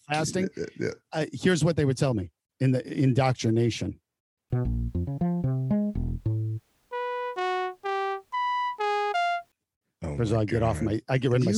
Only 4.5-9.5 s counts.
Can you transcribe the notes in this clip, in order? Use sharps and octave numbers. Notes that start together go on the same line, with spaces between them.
B2
A#1
F2
C#3
F3
C3
G#3
E1
A2
B4
F#4
G4
B5
G#4
F5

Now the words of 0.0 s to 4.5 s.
fasting. Yeah. Uh, here's what they would tell me in the indoctrination.